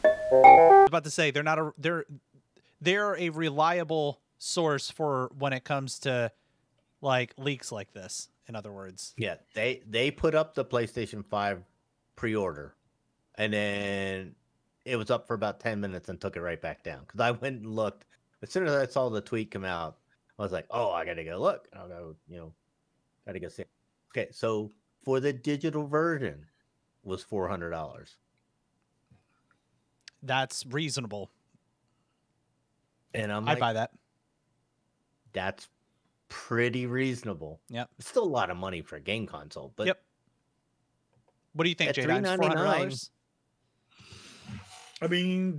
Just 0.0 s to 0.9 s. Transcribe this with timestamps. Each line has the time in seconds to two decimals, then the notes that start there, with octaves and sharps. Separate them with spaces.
0.05 D#5
0.31 C3
0.44 C2 G5 G#5
0.57 E3
0.70 G4